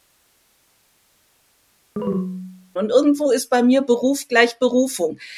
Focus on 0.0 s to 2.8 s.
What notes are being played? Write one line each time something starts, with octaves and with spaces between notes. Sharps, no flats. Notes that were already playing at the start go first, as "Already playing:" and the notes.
G#3
B4
G3
F#3